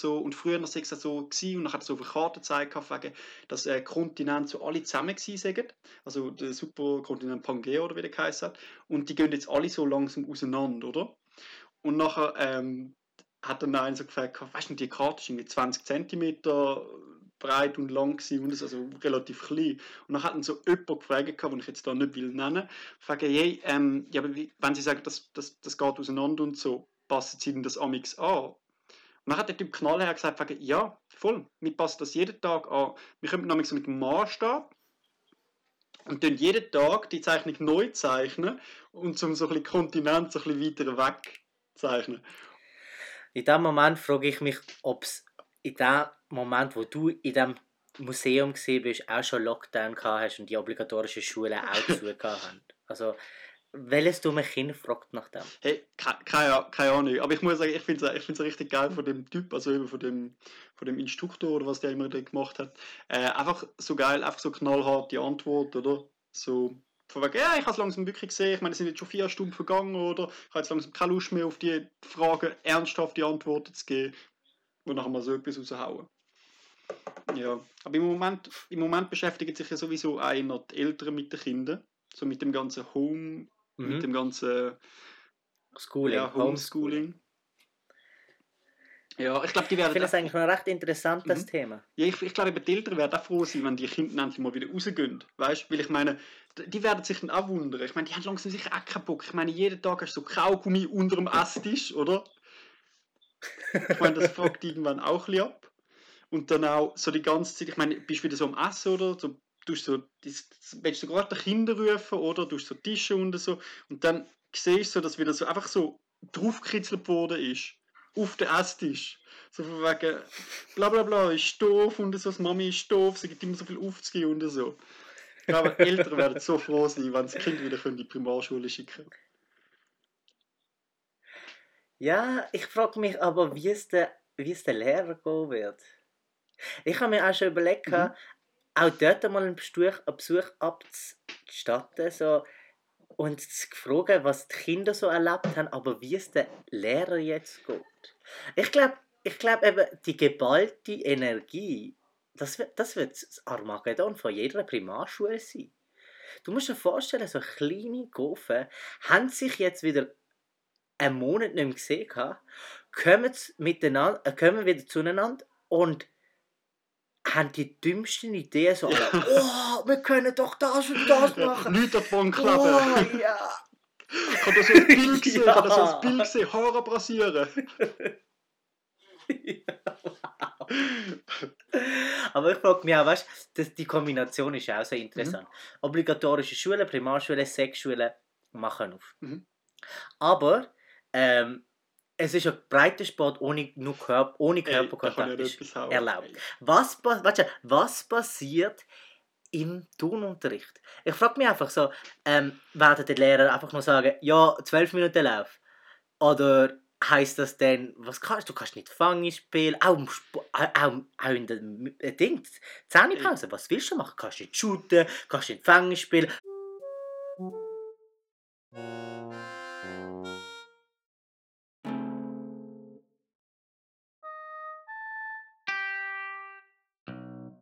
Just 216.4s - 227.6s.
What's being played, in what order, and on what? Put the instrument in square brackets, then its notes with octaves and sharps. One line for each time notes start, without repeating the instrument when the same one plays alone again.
[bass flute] G4
C#5
F#3
A4
[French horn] A#2 [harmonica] F#4 C#5
[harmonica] C4 F4
[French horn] F#2
[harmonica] A#4
[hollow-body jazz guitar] C#3 A3 C4
[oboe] D#5
A5
[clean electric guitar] G4
B1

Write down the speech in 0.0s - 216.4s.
so. Und früher war es so gewesen, und dann hat er so auf eine Karte gezeigt, dass äh, Kontinente so alle zusammen sind. Also der Superkontinent Pangea oder wie der geheißen hat. Und die gehen jetzt alle so langsam auseinander, oder? Und nachher ähm, hat dann einer so gefragt, weißt du, die Karte ist irgendwie 20 cm breit und lang gewesen und also relativ klein. Und dann hat dann so jemand gefragt, den ich jetzt da nicht will nennen, frage, hey, ähm, ja, aber wie, wenn sie sagen, das, das, das geht auseinander und so, passen sie denn das amix an? Und dann hat der Typ knallhart gesagt, ja, voll, wir passen das jeden Tag an. Wir kommen nämlich so mit dem Maßstab und dann jeden Tag die Zeichnung neu zeichnen und zum so ein Kontinent so ein weiter weg zeichnen. In dem Moment frage ich mich, ob es in dem Moment, wo du in dem Museum gesehen bist, auch schon Lockdown gehabt hast und die obligatorischen Schulen auch zu haben. Also, welches dumme Kind fragt nach dem? Hey, keine, keine Ahnung. Aber ich muss sagen, ich finde es ich richtig geil von dem Typ, also eben von dem, von dem Instruktor oder was der immer gemacht hat. Äh, einfach so geil, einfach so knallhart die Antwort, oder? So, von wegen, ja, ich habe es langsam wirklich gesehen. Ich meine, es sind jetzt schon vier Stunden vergangen, oder? Ich habe jetzt langsam keine Lust mehr auf die Fragen, ernsthafte Antworten zu geben, wo nachher mal so etwas raushauen. Ja, aber im Moment, im Moment beschäftigen sich ja sowieso einer die Eltern mit den Kindern, so mit dem ganzen Home, mhm. mit dem ganzen Schooling, ja, Homeschooling. Ja, ich glaube, die werden. Ich finde das eigentlich ein recht interessantes mhm. Thema. Ja, ich, ich glaube, die Eltern werden auch froh sein, wenn die Kinder endlich mal wieder rausgehen. Weißt du? Weil ich meine, die werden sich dann auch wundern. Ich meine, die haben langsam sicher auch keinen Bock. Ich meine, jeden Tag hast du so Kaugummi unter dem Esstisch, oder? Ich meine, das fragt irgendwann auch ein bisschen ab. Und dann auch so die ganze Zeit, ich meine, bist du wieder so am Essen oder so, tust so, willst du gerade die Kinder rufen oder tust so Tische und so und dann siehst du so, dass wieder so einfach so draufgekritzelt worden ist auf den Esstisch. So von wegen, bla bla bla, ist doof und so, Mami ist doof, sie gibt immer so viel aufzugehen und so. Ich glaube, Eltern werden so froh sein, wenn das Kind wieder in die Primarschule schicken Ja, ich frage mich aber, wie es der, wie es der Lehrer gehen wird. Ich habe mir auch schon überlegt, mhm. auch dort mal einen Besuch, einen Besuch abzustatten so, und zu fragen, was die Kinder so erlebt haben, aber wie es der Lehrer jetzt geht. Ich glaube, ich glaub eben, die geballte Energie, das wird, das wird das Armageddon von jeder Primarschule sein. Du musst dir vorstellen, so kleine Gofen haben sich jetzt wieder einen Monat nicht mehr gesehen, kommen, miteinander, äh, kommen wieder zueinander und haben die dümmsten Ideen so, ja. oh, wir können doch das und das machen. Leute davon klappen. Oh, ja. Ich habe das ein Bild gesehen, ja. ich habe das ein Bild gesehen, Haare ja, wow. Aber ich frage mich auch, weißt du, die Kombination ist auch sehr interessant. Mhm. Obligatorische Schulen, Primarschulen, Sexschulen machen auf. Mhm. Aber ähm, es ist ein Breitensport ohne, nur Körper, ohne Körperkontakt ist erlaubt. Was, du, was passiert im Turnunterricht? Ich frage mich einfach so, ähm, werden die Lehrer einfach nur sagen, ja, zwölf Minuten Lauf? Oder heißt das denn, was kannst du? Kannst nicht Fangen spielen, auch, auch, auch in der Ding, Zähnepause, was willst du machen? Du kannst nicht shooten, kannst nicht Fangen spielen,